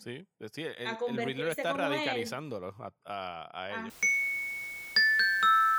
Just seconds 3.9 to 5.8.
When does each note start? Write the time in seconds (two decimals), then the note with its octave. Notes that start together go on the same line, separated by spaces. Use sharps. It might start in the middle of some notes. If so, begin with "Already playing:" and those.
4.03 C#7
4.96 A6
5.19 G6
5.43 E6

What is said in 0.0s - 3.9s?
Sí, sí, el, el Riddler está él. radicalizándolo a, a, a ellos.